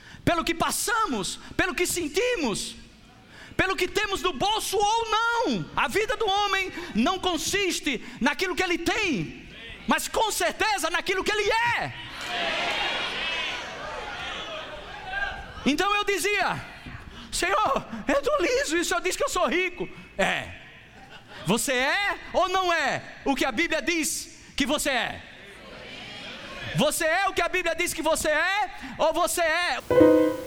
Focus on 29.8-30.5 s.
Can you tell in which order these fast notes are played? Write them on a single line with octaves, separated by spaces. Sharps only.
B4 C5 D#4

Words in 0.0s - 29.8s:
pelo que passamos, pelo que sentimos, pelo que temos no bolso ou não. A vida do homem não consiste naquilo que ele tem, mas com certeza naquilo que ele é. Então eu dizia: Senhor, eu estou liso e o Senhor diz que eu sou rico. É. Você é ou não é o que a Bíblia diz que você é? Você é o que a Bíblia diz que você é, ou você é